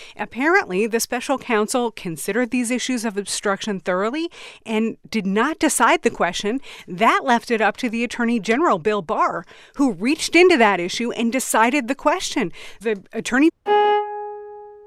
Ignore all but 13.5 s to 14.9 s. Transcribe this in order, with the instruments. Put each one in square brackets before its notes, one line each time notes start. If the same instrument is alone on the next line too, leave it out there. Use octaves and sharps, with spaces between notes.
[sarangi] G#4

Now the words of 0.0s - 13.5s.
Apparently, the special counsel considered these issues of obstruction thoroughly and did not decide the question. That left it up to the Attorney General, Bill Barr, who reached into that issue and decided the question. The Attorney